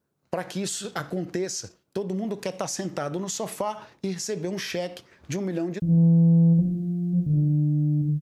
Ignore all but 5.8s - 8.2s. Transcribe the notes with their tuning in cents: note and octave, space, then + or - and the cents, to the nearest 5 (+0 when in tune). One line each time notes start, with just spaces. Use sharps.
E3 +20
F3 +5
D3 +30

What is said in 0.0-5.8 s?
para que isso aconteça. Todo mundo quer estar sentado no sofá e receber um cheque de um milhão de